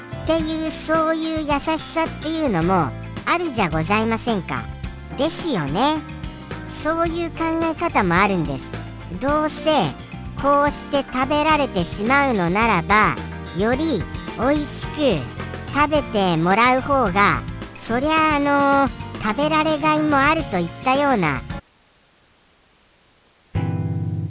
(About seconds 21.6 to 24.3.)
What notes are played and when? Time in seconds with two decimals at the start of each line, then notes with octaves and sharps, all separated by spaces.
23.55 G2 A#2 D3 E3 C4 B4